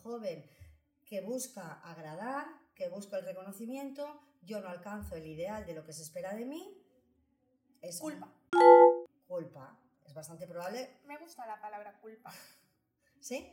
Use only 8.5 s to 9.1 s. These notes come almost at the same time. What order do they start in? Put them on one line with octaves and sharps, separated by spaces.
F4 G#5 A5 B4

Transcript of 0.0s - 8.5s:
joven que busca agradar, que busca el reconocimiento, yo no alcanzo el ideal de lo que se espera de mí. Es Culpa.